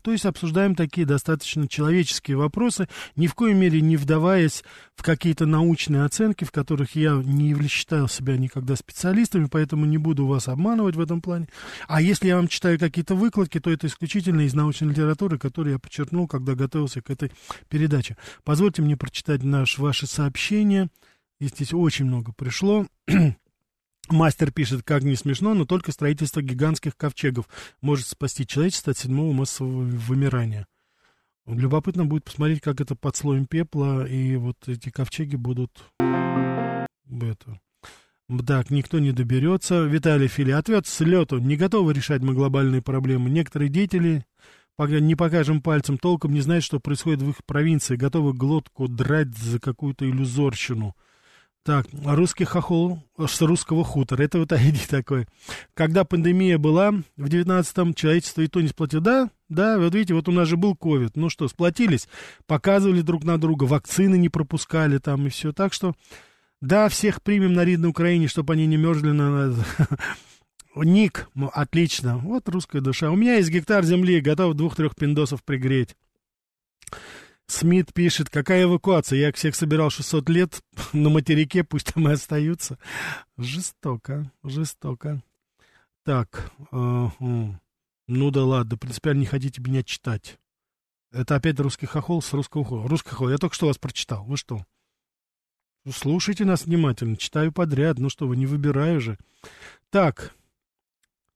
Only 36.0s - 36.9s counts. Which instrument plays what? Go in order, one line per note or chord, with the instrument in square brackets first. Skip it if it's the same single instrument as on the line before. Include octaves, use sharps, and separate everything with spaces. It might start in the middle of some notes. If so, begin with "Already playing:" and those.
Already playing: [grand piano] C3 [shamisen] F4
[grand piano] F3
C3
A#3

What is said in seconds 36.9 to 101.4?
это. Так, никто не доберется. Виталий Фили ответ с лету. Не готовы решать мы глобальные проблемы. Некоторые деятели не покажем пальцем, толком не знают, что происходит в их провинции, готовы глотку драть за какую-то иллюзорщину. Так, русский хохол с русского хутора. Это вот ID такой. Когда пандемия была в 19-м, человечество и то не сплотило. Да, да, вот видите, вот у нас же был ковид. Ну что, сплотились, показывали друг на друга, вакцины не пропускали там и все. Так что, да, всех примем на рид на Украине, чтобы они не мерзли на... Ник, отлично. Вот русская душа. У меня есть гектар земли, готов двух-трех пиндосов пригреть. Смит пишет, какая эвакуация? Я всех собирал 600 лет на материке, пусть там и остаются. Жестоко, жестоко. Так, э, э, ну да ладно, принципиально не хотите меня читать. Это опять русский хохол с русского хохола. Русский хохол, я только что вас прочитал. Вы что? Слушайте нас внимательно, читаю подряд. Ну что, вы не выбираю же. Так,